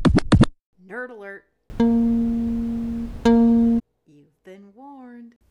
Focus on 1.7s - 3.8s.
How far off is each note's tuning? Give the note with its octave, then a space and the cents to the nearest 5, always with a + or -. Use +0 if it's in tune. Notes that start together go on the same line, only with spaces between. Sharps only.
A#3 -10
A#3 -10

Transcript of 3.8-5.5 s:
You've been warned.